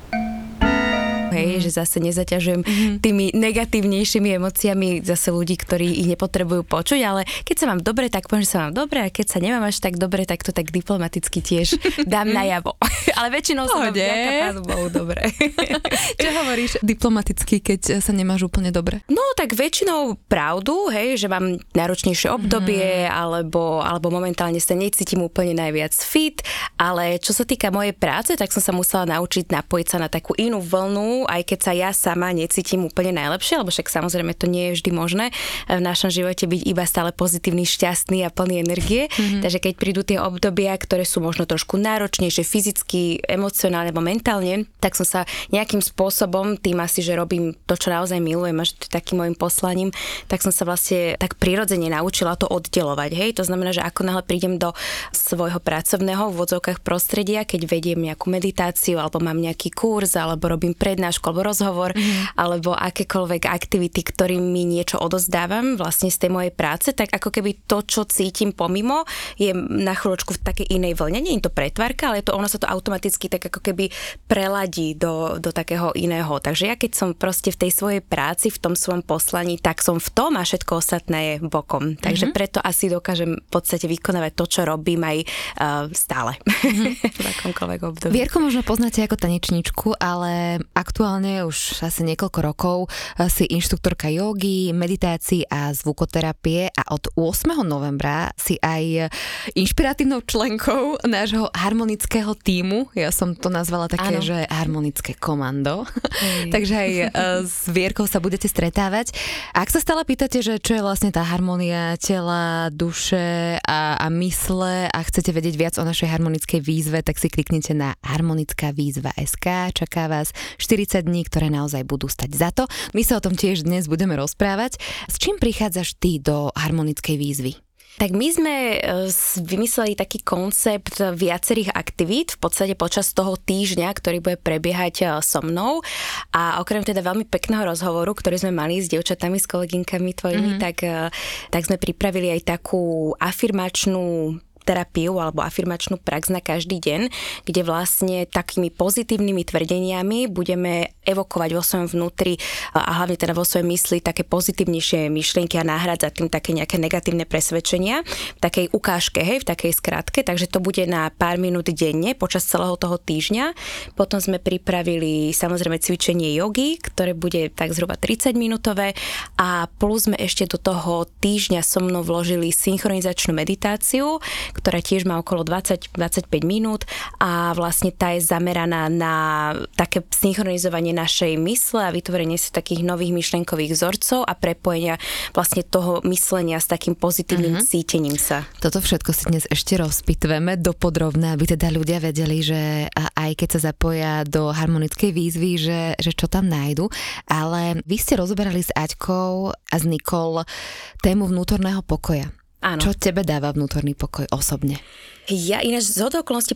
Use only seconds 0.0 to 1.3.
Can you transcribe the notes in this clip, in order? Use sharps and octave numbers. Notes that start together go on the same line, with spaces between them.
A3 E5
A3 B3 C#4 E5 A#5 F6 A6
D#5 F5 D7